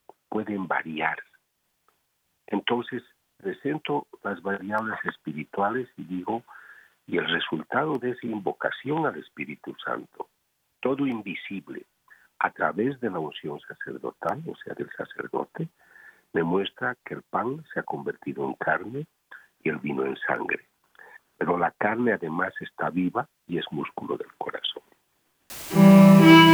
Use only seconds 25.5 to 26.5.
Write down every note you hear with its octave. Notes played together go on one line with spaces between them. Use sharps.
E3 G3
E4